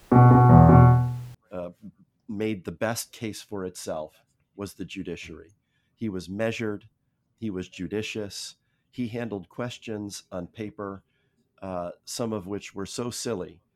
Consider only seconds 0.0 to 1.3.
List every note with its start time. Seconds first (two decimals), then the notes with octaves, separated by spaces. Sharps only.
0.12 B2
0.31 B2
0.49 E2
0.69 B2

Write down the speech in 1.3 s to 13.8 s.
uh, made the best case for itself was the judiciary. He was measured, he was judicious, he handled questions on paper, uh, some of which were so silly